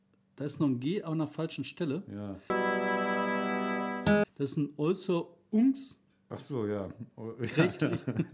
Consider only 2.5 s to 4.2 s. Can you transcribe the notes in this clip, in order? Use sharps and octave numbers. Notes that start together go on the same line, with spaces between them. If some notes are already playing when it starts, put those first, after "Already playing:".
Already playing: B2 F#3 G3 B3 E4
G#3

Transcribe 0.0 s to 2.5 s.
Da ist noch ein G an der falschen Stelle. Ja.